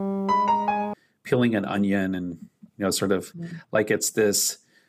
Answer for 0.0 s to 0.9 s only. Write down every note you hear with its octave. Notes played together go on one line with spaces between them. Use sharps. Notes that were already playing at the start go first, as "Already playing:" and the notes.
Already playing: G3
G#3 B5
A#5
G#5